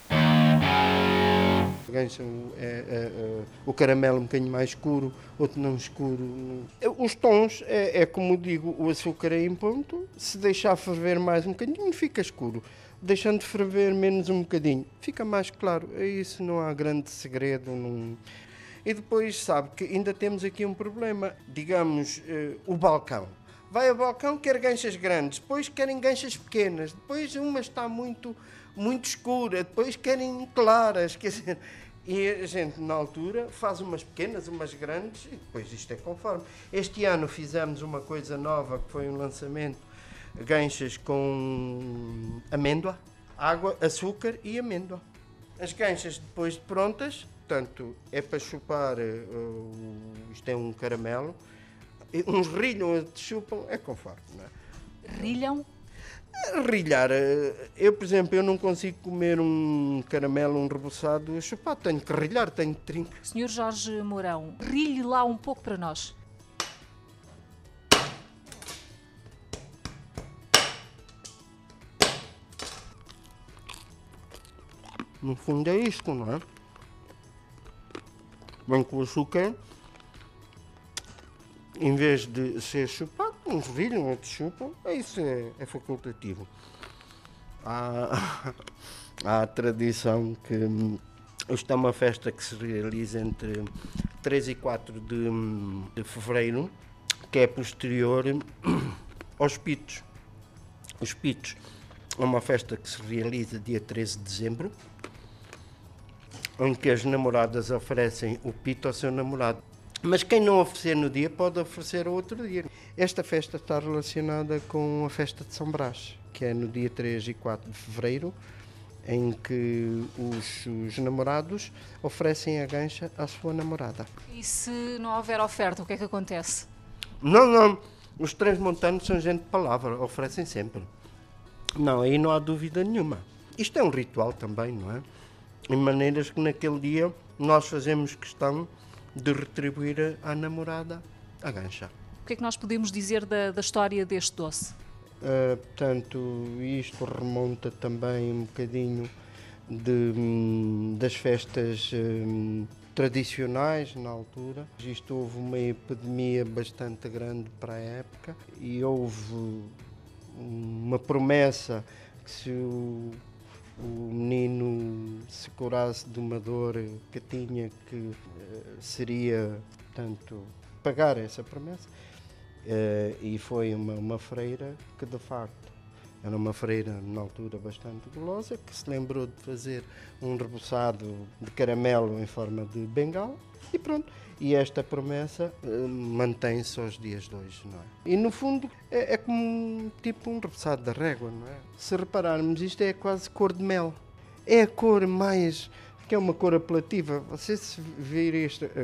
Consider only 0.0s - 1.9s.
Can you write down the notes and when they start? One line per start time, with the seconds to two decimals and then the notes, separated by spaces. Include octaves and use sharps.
0.11 D#2
0.62 F#2 C#3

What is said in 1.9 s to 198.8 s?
gancha, é, é, é, o caramelo um bocadinho mais escuro, outro não escuro. Os tons, é, é como digo, o açúcar é em ponto. Se deixar ferver mais um bocadinho, fica escuro. Deixando de ferver menos um bocadinho, fica mais claro. É isso, não há grande segredo. E depois, sabe que ainda temos aqui um problema. Digamos, eh, o balcão vai ao balcão, quer ganchas grandes, depois querem ganchas pequenas, depois uma está muito, muito escura, depois querem claras, quer dizer, e a gente na altura faz umas pequenas, umas grandes e depois isto é conforme. Este ano fizemos uma coisa nova que foi um lançamento, ganchas com amêndoa, água, açúcar e amêndoa. As ganchas depois de prontas, portanto é para chupar, uh, isto é um caramelo, uns rilham, outros chupam, é conforme, não é? Rilham? Rilhar, eh, eu por exemplo, eu não consigo comer um caramelo, um reboçado a chupar, tenho que rilhar, tenho que trincar. Senhor Jorge Mourão, rilhe lá um pouco para nós. No fundo é isto, não é? Bem com o açúcar em vez de ser chupado, uns rilham, outros chupam, é isso é, é facultativo. Há, há a tradição que hum, isto é uma festa que se realiza entre 3 e 4 de, hum, de fevereiro, que é posterior hum, aos pitos. Os pitos é uma festa que se realiza dia 13 de dezembro, em que as namoradas oferecem o pito ao seu namorado. Mas quem não oferecer no dia pode oferecer outro dia. Esta festa está relacionada com a festa de São Brás, que é no dia 3 e 4 de fevereiro, em que os, os namorados oferecem a gancha à sua namorada. E se não houver oferta, o que é que acontece? Não, não. Os transmontanos são gente de palavra, oferecem sempre. Não, aí não há dúvida nenhuma. Isto é um ritual também, não é? Em maneiras que naquele dia nós fazemos questão de retribuir à namorada a gancha. O que é que nós podemos dizer da, da história deste doce? Uh, portanto, isto remonta também um bocadinho de, hum, das festas um, tradicionais na altura. Isto houve uma epidemia bastante grande para a época e houve uma promessa que se o o menino se curasse de uma dor que tinha que uh, seria, portanto, pagar essa promessa. Uh, e foi uma, uma freira que, de facto, Era uma freira, na altura, bastante gulosa, que se lembrou de fazer um reboçado de caramelo em forma de bengala e pronto. E esta promessa uh, mantém-se aos dias de hoje, não é? E no fundo é, é como um, tipo um reboçado da régua, não é? Se repararmos, isto é quase cor de mel. É a cor mais. que é uma cor apelativa. Você se vir esta,